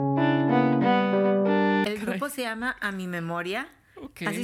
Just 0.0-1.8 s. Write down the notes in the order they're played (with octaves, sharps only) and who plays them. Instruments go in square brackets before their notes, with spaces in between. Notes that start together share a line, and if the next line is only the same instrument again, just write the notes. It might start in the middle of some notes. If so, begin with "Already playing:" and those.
Already playing: [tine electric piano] C#3 C#4
[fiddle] D4 [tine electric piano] E4
[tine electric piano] A#3 [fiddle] B3
[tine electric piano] G3 [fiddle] B3
[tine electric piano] G3
[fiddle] D4 [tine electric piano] A#4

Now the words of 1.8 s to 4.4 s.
el grupo se llama A mi memoria. Así